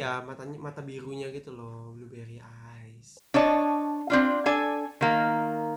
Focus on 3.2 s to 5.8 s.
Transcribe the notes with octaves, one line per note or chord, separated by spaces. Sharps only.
D4 C#5 D#5 A5
C4 D4 F4
D4 A4 G#5
D#3 A#3